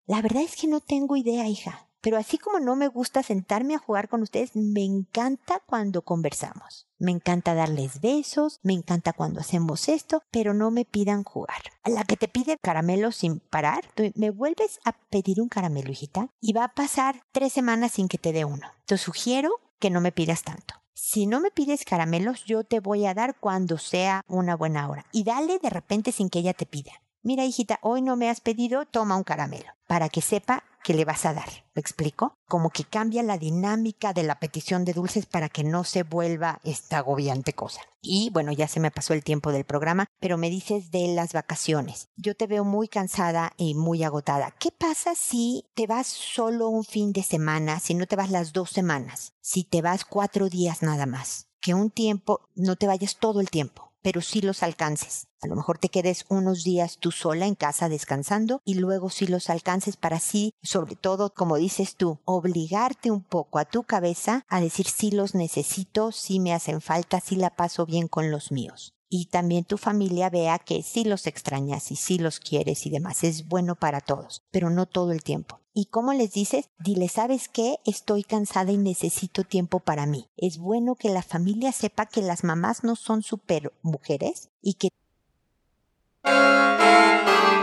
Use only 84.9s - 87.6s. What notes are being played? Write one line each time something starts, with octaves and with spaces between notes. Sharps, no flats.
G#3 C#4 C5 C#5 E5 F5
G#3 A3 E4 A4 F5
G3 A3 D4 G4 G#4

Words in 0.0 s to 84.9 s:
La verdad es que no tengo idea, hija. Pero así como no me gusta sentarme a jugar con ustedes, me encanta cuando conversamos. Me encanta darles besos, me encanta cuando hacemos esto, pero no me pidan jugar. A la que te pide caramelo sin parar, me vuelves a pedir un caramelo, hijita, y va a pasar tres semanas sin que te dé uno. Te sugiero que no me pidas tanto. si no me pides caramelos, yo te voy a dar cuando sea una buena hora. Y dale de repente sin que ella te pida. Mira, hijita, hoy no me has pedido, toma un caramelo, para que sepa que le vas a dar. ¿Me explico? Como que cambia la dinámica de la petición de dulces para que no se vuelva esta agobiante cosa. Y bueno, ya se me pasó el tiempo del programa, pero me dices de las vacaciones. Yo te veo muy cansada y muy agotada. ¿Qué pasa si te vas solo un fin de semana, si no te vas las dos semanas, si te vas cuatro días nada más? Que un tiempo, no te vayas todo el tiempo pero sí los alcances. A lo mejor te quedes unos días tú sola en casa descansando y luego sí los alcances para sí, sobre todo, como dices tú, obligarte un poco a tu cabeza a decir sí los necesito, sí me hacen falta, sí la paso bien con los míos. Y también tu familia vea que sí los extrañas y sí los quieres y demás. Es bueno para todos, pero no todo el tiempo. ¿Y cómo les dices? Dile, ¿sabes qué? Estoy cansada y necesito tiempo para mí. Es bueno que la familia sepa que las mamás no son super mujeres y que